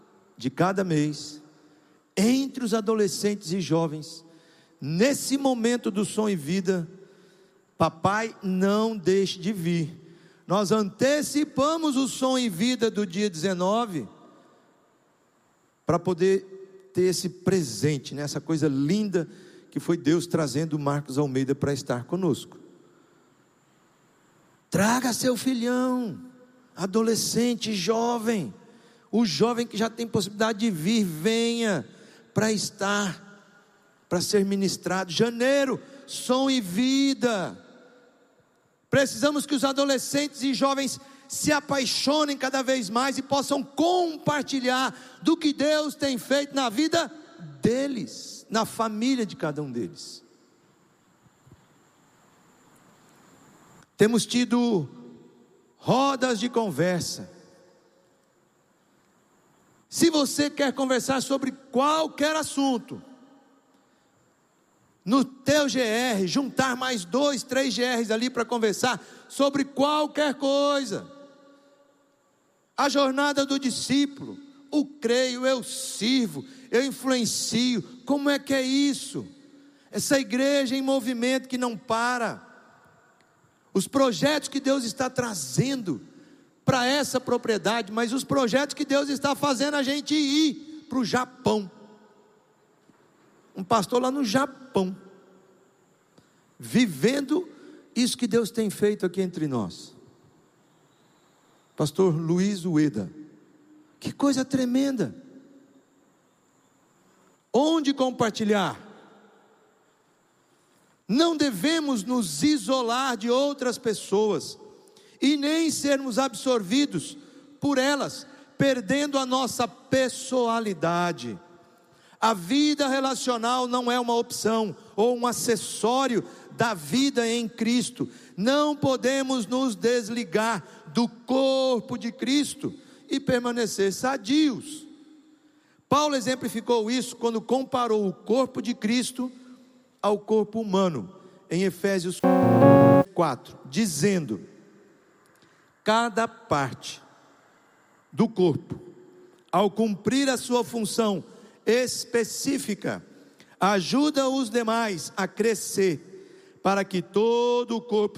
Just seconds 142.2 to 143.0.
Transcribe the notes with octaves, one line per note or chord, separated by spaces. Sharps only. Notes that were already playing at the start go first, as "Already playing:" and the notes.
F#3 C4
A#2
C#3 F#3 C#4
A#2